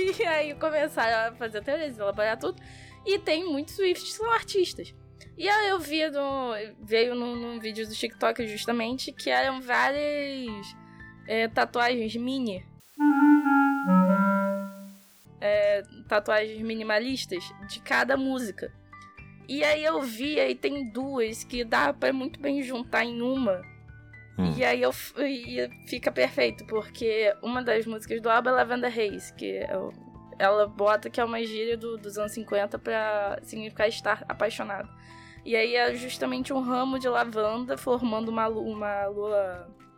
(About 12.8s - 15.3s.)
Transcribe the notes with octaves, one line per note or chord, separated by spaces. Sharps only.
D4
C#4
D4
C#4
F#3
G3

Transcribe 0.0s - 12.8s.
E aí começaram a fazer teorias, elaborar tudo. E tem muitos Swifts que são artistas. E aí eu vi no, veio num, num vídeo do TikTok justamente que eram várias é, tatuagens mini,